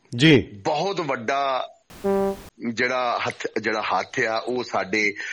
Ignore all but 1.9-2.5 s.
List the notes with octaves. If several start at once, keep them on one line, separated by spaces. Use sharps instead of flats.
G3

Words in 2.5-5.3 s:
ਜਿਹੜਾ ਹੱਥ ਜਿਹੜਾ ਹੱਥ ਆ ਉਹ ਸਾਡੇ